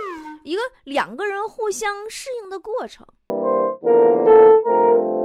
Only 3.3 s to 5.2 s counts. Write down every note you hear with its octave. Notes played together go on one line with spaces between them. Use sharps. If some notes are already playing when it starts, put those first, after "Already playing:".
Already playing: G2 E3 G3 A#3
C5
E2 D3 F3 A#3 A#4
A4
G2 F3 A3 C4 A#4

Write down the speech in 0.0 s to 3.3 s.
一个两个人互相适应的过程。